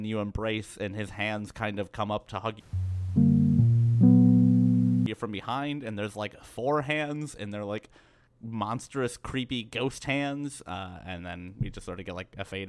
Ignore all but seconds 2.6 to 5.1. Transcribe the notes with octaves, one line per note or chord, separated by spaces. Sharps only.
F#2
D3 G3 A#3
A#2
F#3 B3